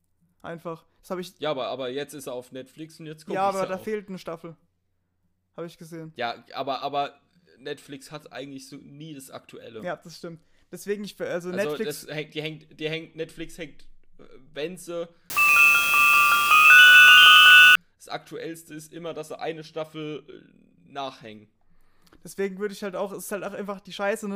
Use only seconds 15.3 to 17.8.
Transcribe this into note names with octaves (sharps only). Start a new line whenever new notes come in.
D6 E7
D#7
F6 E7
F6
D6
D6
F6
D#6 D#7
E7
F#6
F#7
F#6
E7
D#6 F7
G7
D#6 F#7
F#7
F#6 E7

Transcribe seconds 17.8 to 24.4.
das Aktuellste ist, immer, dass sie eine Staffel äh, nachhängen. Deswegen würde ich halt auch, es ist halt auch einfach die Scheiße, ne?